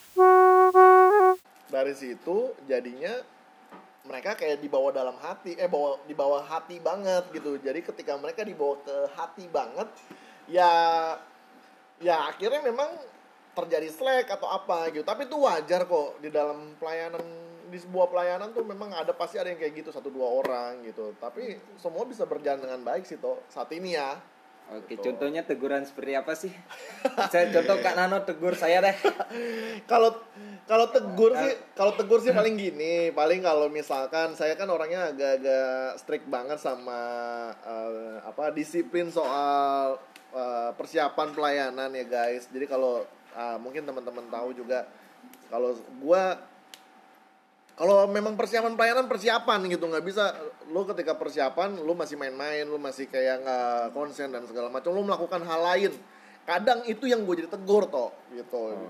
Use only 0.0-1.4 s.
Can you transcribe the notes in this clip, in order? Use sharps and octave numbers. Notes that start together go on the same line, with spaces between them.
F#4
F#4
G#4
F#4